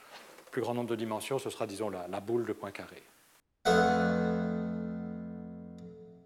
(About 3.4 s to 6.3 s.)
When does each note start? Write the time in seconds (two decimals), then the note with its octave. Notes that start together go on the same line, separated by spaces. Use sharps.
3.65 F2 A3 B3 F#5